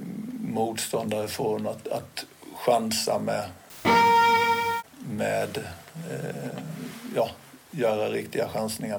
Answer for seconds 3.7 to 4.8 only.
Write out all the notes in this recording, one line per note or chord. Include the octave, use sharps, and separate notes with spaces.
A#4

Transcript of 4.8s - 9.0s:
med eh, ja, göra riktiga chansningar.